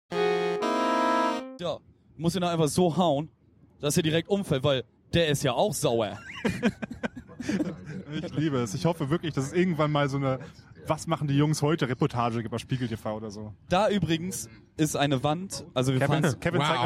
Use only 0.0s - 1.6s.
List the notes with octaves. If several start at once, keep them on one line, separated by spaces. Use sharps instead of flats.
F3 F#4 G#4
A#3 C4 D#4 E4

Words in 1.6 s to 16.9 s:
ja, muss ihn einfach so hauen, dass er direkt umfällt, weil der ist ja auch sauer. Ich liebe es. Ich hoffe wirklich, dass es irgendwann mal so eine Was machen die Jungs heute Reportage gibt bei Spiegel TV oder so. Da übrigens ist eine Wand, also wir Kevin, fahren Kevin zeigt Wow.